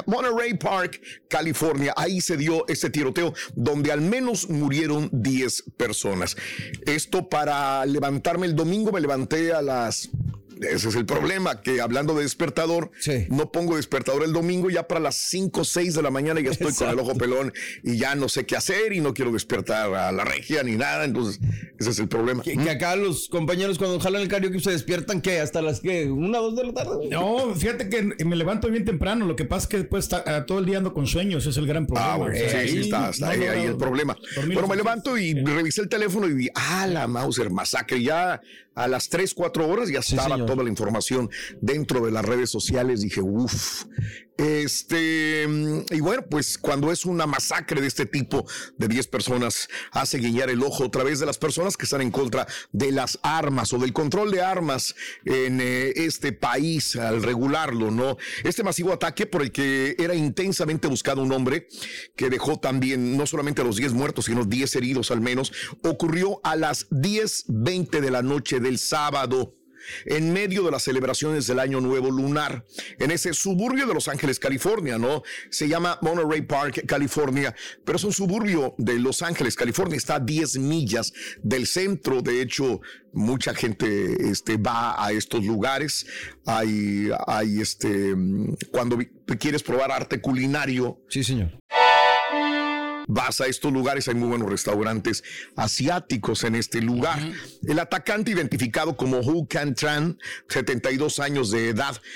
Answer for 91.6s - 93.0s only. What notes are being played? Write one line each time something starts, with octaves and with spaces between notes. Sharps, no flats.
B4 D5 E5 F#5 A5 A#5
D4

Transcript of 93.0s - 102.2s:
vas a estos lugares, hay muy buenos restaurantes asiáticos en este lugar. El atacante identificado como Hu Can Tran, 72 años de edad,